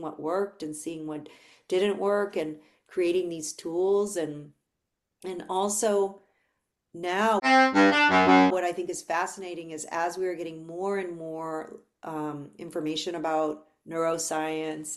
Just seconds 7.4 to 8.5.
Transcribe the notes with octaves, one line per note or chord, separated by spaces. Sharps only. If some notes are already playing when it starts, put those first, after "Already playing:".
C4
G2
D4
F#2
F#2